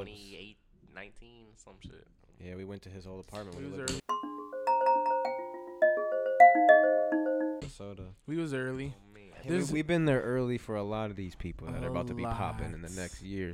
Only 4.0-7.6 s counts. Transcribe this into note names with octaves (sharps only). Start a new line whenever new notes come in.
G#4 C6
D4
G#4
C5
C5 A#5
C5
A#5
D4
C5 A#5
C5 G5
F4
F4
F4
F4 D#5
G#4
C5
C5
C5 F5
D#4
G#4 D#5
C5
G#4
D#4
C5
D#4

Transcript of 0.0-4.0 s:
28, 19, some shit. Yeah, we went to his old apartment We when we was lived in early.